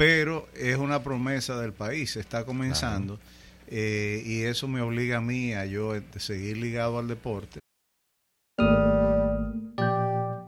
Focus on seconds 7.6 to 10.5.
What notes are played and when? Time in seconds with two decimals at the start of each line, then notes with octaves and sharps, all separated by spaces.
8.59 G#1 G3 A3 A#3 D#6 F6
9.78 A#2 F3 G4 D5 G6